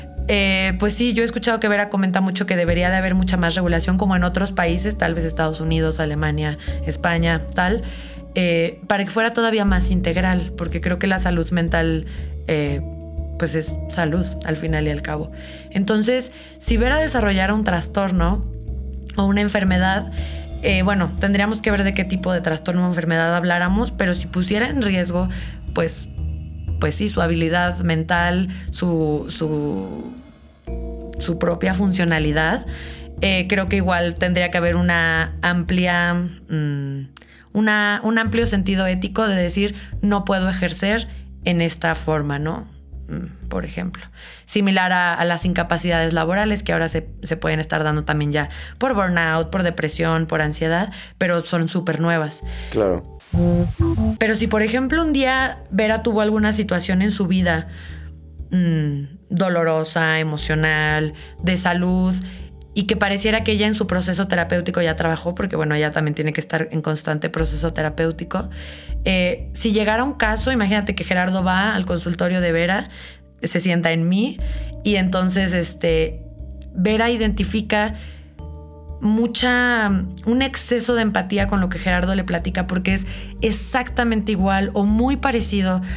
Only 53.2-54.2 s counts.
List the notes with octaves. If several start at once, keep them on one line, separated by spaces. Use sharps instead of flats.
D#1 G#1 D#2 F3
E2 C3 C4 E4
D1 F2 F3 A3